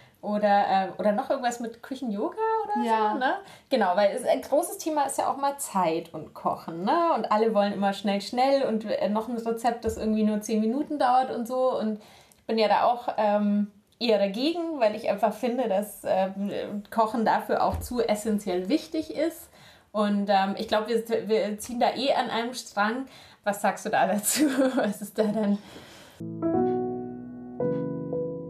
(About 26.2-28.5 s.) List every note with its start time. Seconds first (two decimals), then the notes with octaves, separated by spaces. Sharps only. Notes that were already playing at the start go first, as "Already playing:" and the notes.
Already playing: A2 E3
26.42 E4
26.54 B1 B2 F#4
27.59 F#1 F#2 E3 B4
28.13 B4